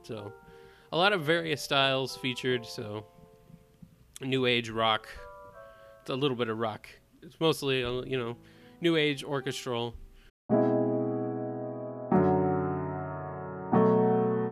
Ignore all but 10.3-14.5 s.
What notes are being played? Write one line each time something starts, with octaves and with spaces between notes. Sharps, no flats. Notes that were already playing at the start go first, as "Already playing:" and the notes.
B2 G#3 C4 E4
F#2 D3 F#3
B2 F#3 A3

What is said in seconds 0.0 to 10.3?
So a lot of various styles featured. So new age rock, it's a little bit of rock. It's mostly uh, you know new age orchestral.